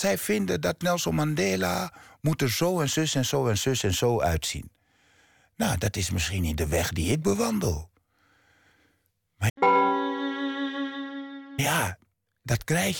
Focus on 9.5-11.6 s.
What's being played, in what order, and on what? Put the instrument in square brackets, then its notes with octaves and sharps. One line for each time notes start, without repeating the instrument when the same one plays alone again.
[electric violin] C#4 [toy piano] G4 B4 G5 B5